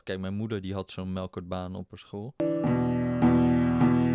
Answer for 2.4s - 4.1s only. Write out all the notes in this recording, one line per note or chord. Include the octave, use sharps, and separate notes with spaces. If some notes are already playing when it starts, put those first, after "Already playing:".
Already playing: E3 D4
E2 B2
E2 B2
E2 B2